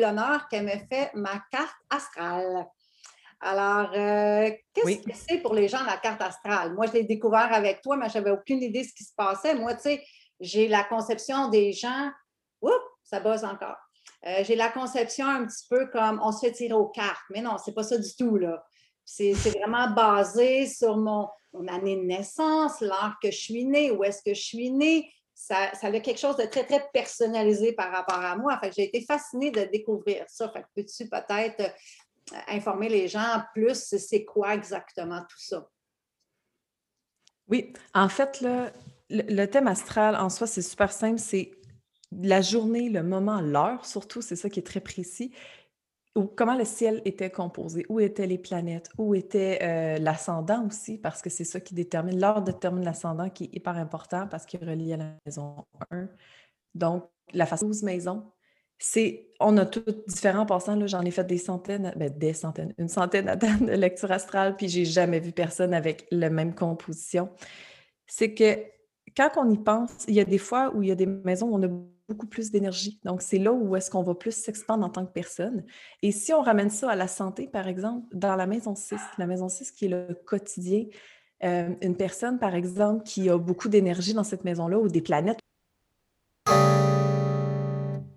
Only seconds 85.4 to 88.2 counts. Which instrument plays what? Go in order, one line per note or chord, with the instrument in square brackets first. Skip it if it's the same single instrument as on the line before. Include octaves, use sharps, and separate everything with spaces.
[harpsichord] C#3 G3 A3 G#4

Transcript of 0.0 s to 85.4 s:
l'honneur qu'elle me fait ma carte astrale. Alors, qu'est-ce que c'est pour les gens la carte astrale? Moi, je l'ai découvert avec toi, mais je n'avais aucune idée de ce qui se passait. Moi, tu sais, j'ai la conception des gens, oups, ça bosse encore. Euh, j'ai la conception un petit peu comme on se fait tirer aux cartes, mais non, c'est pas ça du tout, là. C'est vraiment basé sur mon, année de naissance, l'heure que je suis née, où est-ce que je suis née. Ça, ça, a quelque chose de très, très personnalisé par rapport à moi. J'ai été fascinée de découvrir ça. Fait peux-tu peut-être euh, informer les gens plus c'est quoi exactement tout ça? Oui, en fait, le, thème astral en soi, c'est super simple. C'est la journée, le moment, l'heure, surtout, c'est ça qui est très précis. Ou comment le ciel était composé, où étaient les planètes, où était euh, l'ascendant aussi, parce que c'est ça qui détermine, l'heure détermine l'ascendant qui est hyper important parce qu'il est relié à la maison 1. Donc, la façon 12 maisons, c'est, on a tous différents passants, j'en ai fait des centaines, ben, des centaines, une centaine de lecture astrale, puis j'ai jamais vu personne avec la même composition. C'est que quand on y pense, il y a des fois où il y a des maisons où on a beaucoup plus d'énergie. Donc, c'est là où est-ce qu'on va plus s'expandre en tant que personne. Et si on ramène ça à la santé, par exemple, dans la maison 6, la maison 6 qui est le quotidien, euh, une personne, par exemple, qui a beaucoup d'énergie dans cette maison-là, ou des planètes